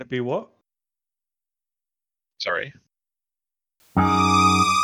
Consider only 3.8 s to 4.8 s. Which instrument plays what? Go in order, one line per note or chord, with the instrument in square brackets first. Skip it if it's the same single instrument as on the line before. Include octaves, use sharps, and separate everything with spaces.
[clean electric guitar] F#2 D#4 G#4 [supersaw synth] D6 D#6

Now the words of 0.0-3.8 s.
be what? sorry.